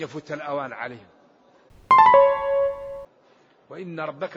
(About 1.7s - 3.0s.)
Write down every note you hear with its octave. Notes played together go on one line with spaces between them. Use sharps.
C6
A5
B5
C#5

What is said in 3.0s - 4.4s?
وإن ربك